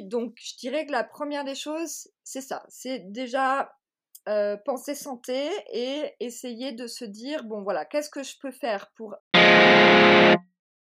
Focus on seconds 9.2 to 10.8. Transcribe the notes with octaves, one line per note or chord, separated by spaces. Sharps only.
F3 G#3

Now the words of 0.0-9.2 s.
Donc, je dirais que la première des choses, c'est ça. C'est déjà penser santé et essayer de se dire bon voilà qu'est-ce que je peux faire pour